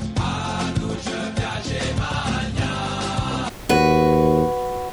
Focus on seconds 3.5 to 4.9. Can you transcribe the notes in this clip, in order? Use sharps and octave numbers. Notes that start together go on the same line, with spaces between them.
D#2 F#4 B4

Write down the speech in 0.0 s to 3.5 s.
A noi ci piace